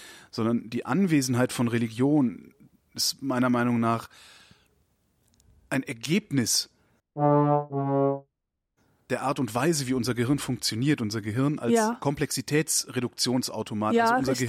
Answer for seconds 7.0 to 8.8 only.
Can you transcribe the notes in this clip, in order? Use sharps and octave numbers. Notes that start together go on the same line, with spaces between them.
D3
C#3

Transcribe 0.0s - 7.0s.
sondern die Anwesenheit von Religion ist meiner Meinung nach ein Ergebnis